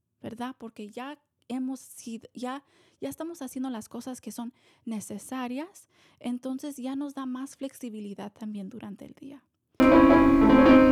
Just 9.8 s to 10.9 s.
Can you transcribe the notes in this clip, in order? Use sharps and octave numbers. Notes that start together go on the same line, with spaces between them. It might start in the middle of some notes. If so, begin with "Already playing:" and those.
Already playing: C4 C#4 D#4 E4
C#4 E4
C#4 E4
A3
C4
C#4
C4 D#4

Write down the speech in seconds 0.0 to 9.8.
¿verdad? Porque ya hemos sido, ya, ya estamos haciendo las cosas que son necesarias, entonces ya nos da más flexibilidad también durante el día